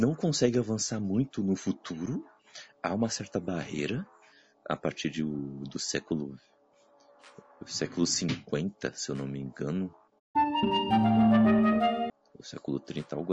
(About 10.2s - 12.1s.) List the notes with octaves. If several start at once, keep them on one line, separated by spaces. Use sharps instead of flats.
D4 A5
A#5
G3
A#5
A2 G5
F5
A3 F5
D5
G4 D#5
D#5
A#3
F5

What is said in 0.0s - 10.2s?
não conseguem avançar muito no futuro. Há uma certa barreira a partir de, do século século 50, se eu não me engano,